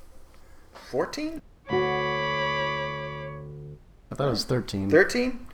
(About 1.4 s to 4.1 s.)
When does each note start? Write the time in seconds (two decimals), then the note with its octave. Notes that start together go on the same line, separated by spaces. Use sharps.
1.70 D2 F#4 C#5 B5 D6